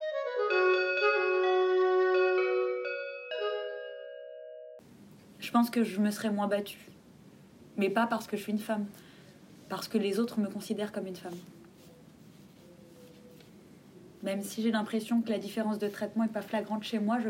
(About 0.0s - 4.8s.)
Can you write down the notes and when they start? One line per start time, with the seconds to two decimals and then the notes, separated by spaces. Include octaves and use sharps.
0.01 D#5
0.13 C#5
0.25 B4
0.37 G#4
0.50 F#4 C#5
0.74 C#5
0.97 G#4 C#5
1.12 G#4
1.16 F#4
1.43 F#5
2.14 C#5
2.38 B4
2.85 C#5
3.31 B4 D#5
3.40 G#4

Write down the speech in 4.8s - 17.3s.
Je pense que je me serais moins battue. Mais pas parce que je suis une femme, parce que les autres me considèrent comme une femme. Même si j'ai l'impression que la différence de traitement est pas flagrante chez moi, je